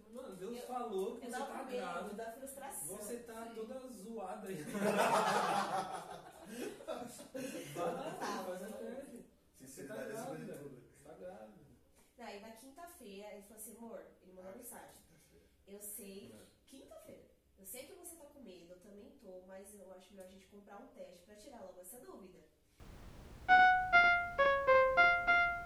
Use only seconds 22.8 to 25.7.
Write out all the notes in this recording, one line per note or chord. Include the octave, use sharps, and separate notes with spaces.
F#5
F5
C#5
C5
F5
F5